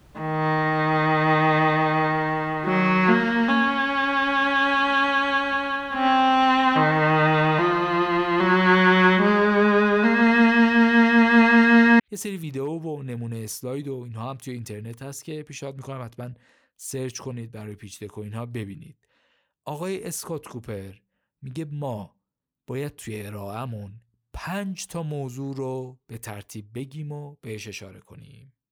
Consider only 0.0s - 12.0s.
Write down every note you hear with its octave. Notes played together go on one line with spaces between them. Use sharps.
D#3
F#3
A#3
C#4
C4
D#3
F3
F#3
G#3
A#3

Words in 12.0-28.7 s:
یه سری ویدیو و نمونه اسلاید و اینها هم توی اینترنت هست که پیشنهاد می‌کنم حتما سرچ کنید برای پیچ و اینها ببینید. آقای اسکات کوپر میگه ما باید توی ارائهمون پنج تا موضوع رو به ترتیب بگیم و بهش اشاره کنیم.